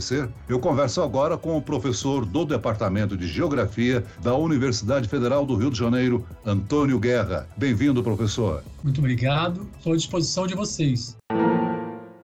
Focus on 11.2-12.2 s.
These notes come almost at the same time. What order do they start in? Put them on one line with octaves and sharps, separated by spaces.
A2 E3 A#3 F3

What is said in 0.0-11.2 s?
Acontecer, eu converso agora com o professor do Departamento de Geografia da Universidade Federal do Rio de Janeiro, Antônio Guerra. Bem-vindo, professor. Muito obrigado. Estou à disposição de vocês.